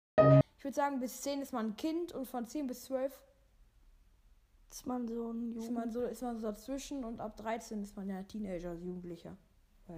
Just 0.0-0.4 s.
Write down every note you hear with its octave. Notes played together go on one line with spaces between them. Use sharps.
C#3 D#5